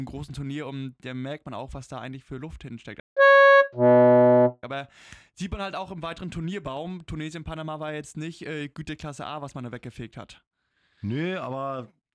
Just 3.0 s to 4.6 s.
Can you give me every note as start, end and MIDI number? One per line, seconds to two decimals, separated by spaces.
3.19 3.60 73
3.75 4.45 47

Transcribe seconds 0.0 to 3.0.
großen Turnier und da merkt man auch, was da eigentlich für Luft hinsteckt.